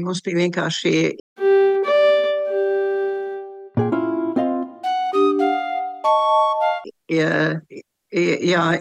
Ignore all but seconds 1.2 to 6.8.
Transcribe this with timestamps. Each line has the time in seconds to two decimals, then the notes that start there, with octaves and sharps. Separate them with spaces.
1.38 G4
1.84 D5
2.48 G4
3.77 A#2 G#4 G5
3.92 C#4 E4 F4
4.36 C4 F4 D#5 F5 C6
4.83 F#5
5.13 D4 G4 D#6
5.39 F5 F#5
6.04 D#5 A5 C#6
6.60 F5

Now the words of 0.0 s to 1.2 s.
Mums bija vienkārši